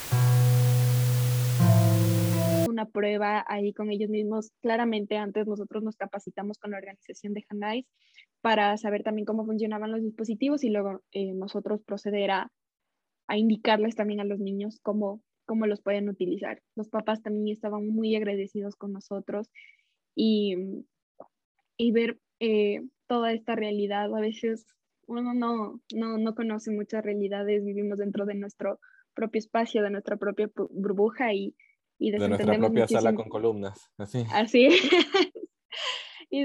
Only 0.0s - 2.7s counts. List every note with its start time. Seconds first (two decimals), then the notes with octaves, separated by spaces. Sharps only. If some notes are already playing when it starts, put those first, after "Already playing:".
0.12 B2
1.59 A2 F3
2.33 E4